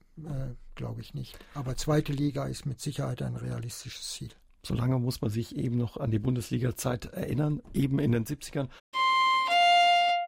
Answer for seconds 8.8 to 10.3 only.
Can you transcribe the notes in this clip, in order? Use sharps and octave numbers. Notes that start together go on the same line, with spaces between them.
C6
F5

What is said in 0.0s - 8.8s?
äh, glaube ich nicht. Aber zweite Liga ist mit Sicherheit ein realistisches Ziel. Solange muss man sich eben noch an die Bundesliga-Zeit erinnern, eben in den 70ern.